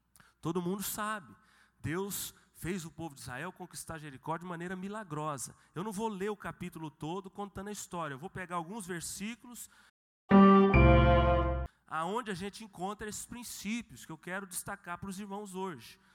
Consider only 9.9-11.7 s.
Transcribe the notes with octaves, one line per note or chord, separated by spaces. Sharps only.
G3 G4
C2 A2 F3 D7